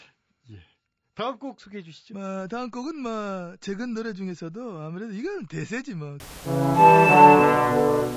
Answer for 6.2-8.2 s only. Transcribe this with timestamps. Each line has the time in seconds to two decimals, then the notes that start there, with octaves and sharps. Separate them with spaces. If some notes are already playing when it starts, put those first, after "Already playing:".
6.44 C#3 E3
6.75 E3 G3 A5
7.06 D3 F#3
7.38 B2 D3
7.69 B2 D3